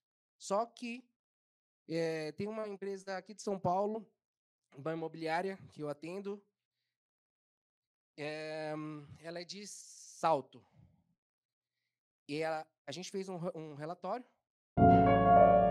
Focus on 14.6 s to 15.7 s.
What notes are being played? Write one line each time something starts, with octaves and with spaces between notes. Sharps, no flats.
A1 A2 F#3 A3 F5
C#5
F5
D5